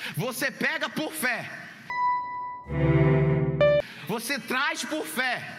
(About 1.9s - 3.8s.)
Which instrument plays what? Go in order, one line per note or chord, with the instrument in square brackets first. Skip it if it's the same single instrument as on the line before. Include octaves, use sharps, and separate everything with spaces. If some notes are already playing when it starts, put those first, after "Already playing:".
Already playing: [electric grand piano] B5
[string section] D2 C3 E3
[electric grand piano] D5